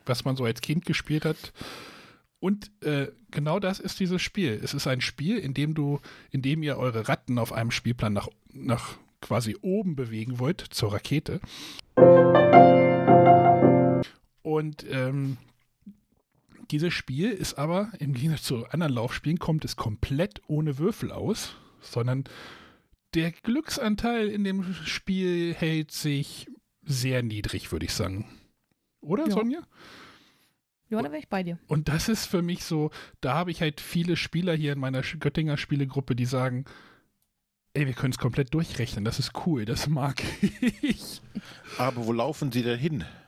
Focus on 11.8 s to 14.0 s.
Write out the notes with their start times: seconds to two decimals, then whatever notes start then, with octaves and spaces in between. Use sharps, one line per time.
11.97 C3 F3 C4 C5
12.17 C5
12.35 D5
12.52 C3 F3 C4 F5
13.08 C3 F3 C4 F5
13.26 F5
13.45 F5
13.62 C3 F3 C4 D5